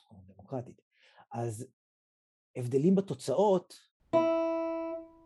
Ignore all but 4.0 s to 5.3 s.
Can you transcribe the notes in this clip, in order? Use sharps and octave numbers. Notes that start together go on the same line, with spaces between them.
E4